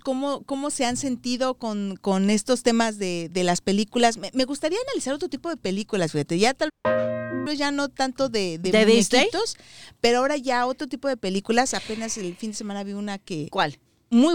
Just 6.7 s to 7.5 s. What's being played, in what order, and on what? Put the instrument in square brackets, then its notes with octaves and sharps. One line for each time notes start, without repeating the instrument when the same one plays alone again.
[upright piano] A#2 [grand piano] C5 D#5
[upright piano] C4 F4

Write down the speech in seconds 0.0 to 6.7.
cómo, cómo se han sentido con, con estos temas de, de las películas. Me, me gustaría analizar otro tipo de películas, fíjate, ya tal